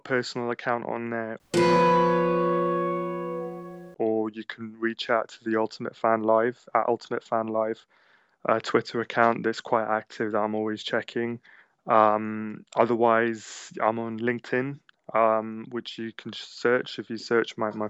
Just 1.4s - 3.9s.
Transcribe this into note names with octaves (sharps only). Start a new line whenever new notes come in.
F3 B3 B4 C#5